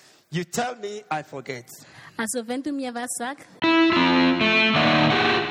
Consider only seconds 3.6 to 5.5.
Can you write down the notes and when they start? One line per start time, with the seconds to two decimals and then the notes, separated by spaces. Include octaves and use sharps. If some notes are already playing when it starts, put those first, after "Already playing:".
3.64 E4
3.93 C4 F4
4.41 A3
4.75 D#3 A#3 D#4 D5 E5 F#5
5.10 F4 G4 G#4 F#5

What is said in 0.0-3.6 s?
you tell me, I forget. Also wenn du mir was sagst,